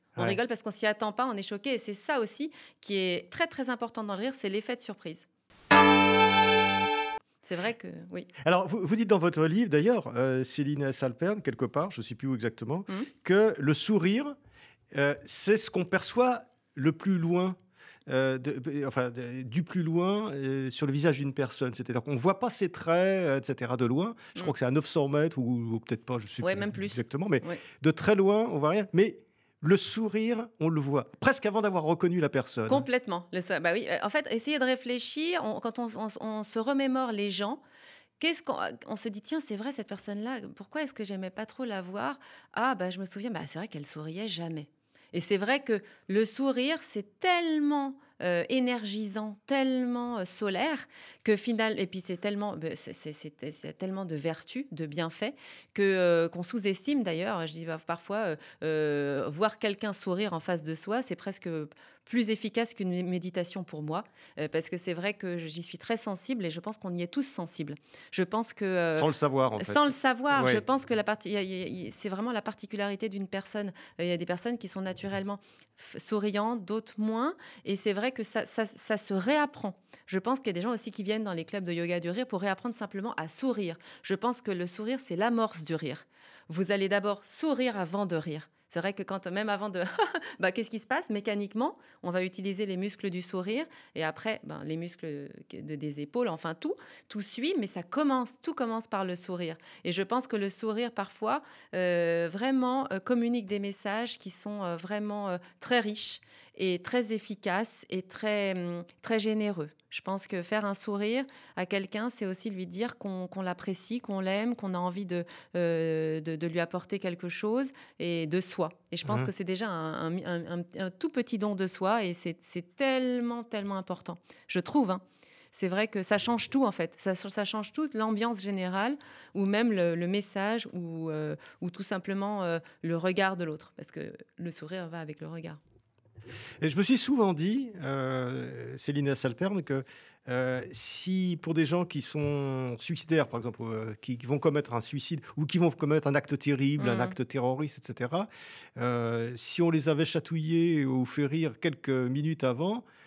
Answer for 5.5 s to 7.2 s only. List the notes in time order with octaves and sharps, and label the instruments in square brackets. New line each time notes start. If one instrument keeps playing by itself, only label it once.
[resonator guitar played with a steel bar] G2 [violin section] A4 G5 A5